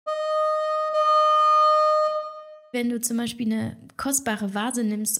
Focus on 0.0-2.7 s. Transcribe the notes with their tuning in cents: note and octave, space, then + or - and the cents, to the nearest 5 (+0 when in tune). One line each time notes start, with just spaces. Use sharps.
D#5 -10
D#5 -25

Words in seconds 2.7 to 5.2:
wenn du zum Beispiel eine kostbare Vase nimmst